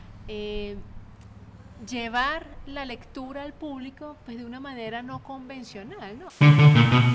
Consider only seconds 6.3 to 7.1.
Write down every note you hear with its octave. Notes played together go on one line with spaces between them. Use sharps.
D3
D3
A#2
B2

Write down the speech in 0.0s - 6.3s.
eh, llevar la lectura al público pues de una manera no convencional, ¿no?